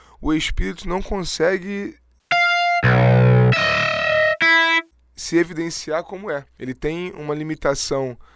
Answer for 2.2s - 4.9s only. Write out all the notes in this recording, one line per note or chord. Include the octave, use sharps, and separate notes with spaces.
F5
B1
D#5 E5
E4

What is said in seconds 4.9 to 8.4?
se evidenciar como é. Ele tem uma limitação